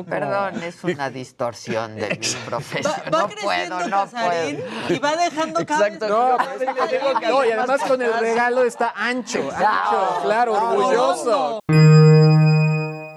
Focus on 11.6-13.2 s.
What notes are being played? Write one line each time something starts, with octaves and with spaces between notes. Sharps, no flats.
D#3 D#7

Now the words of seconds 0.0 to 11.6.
Perdón, es una distorsión de mi profesión. Va no creciendo puedo, no Casarín puedo. y va dejando vez No, es que que- no, y además con el regalo está ancho, ancho, claro, orgulloso.